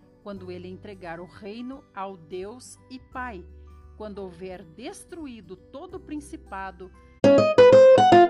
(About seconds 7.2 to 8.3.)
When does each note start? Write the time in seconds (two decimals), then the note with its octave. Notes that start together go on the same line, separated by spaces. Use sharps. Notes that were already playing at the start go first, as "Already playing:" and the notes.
7.24 C#4
7.38 D#5
7.58 B4
7.72 C5
7.98 F#5
8.12 F4